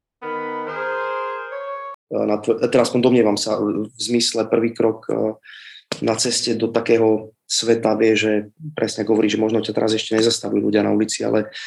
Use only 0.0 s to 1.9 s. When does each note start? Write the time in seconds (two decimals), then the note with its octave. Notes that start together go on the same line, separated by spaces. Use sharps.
0.23 D#3 B3 A#4 B5
0.67 G#4 A#4 C5
1.52 C#5